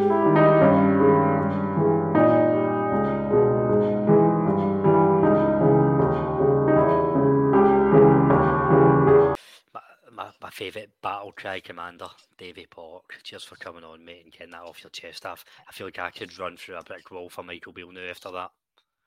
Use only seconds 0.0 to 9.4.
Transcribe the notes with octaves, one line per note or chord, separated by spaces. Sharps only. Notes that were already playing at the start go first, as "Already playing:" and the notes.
Already playing: G#2 G4
E4
D#3 G3
D#4
G2 C#4
D#3 G#3
G2
E3 G#3
A#2 D#4
G3
C#2
B2 G#3
G#2
E3 G#3
G2
E3 G3
C#2 D#4
C#3 E3
D#2
C#3 G3
D#4
E2 E4
C#3 G#3
C#2 G4
C#3 E3 G#3
D#2
C#3 E3 G3
E2 G#4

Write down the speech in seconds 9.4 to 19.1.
my, my, my favourite battle cry commander, Davy Pollock. Cheers for coming on, mate, and getting that off your chest. I've, I feel like I could run through a brick wall for Michael Beale now after that.